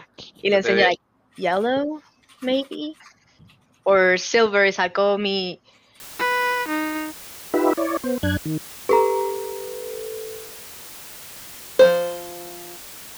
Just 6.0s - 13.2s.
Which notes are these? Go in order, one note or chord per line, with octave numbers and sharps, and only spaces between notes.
B4
D#4
D#4 F4 G4 B4 E5
E4 C#5 D5
B3 C5
F#2 D4 F#6 G#6
D#3
G4 A4 B4 A#5
F3 A3 C5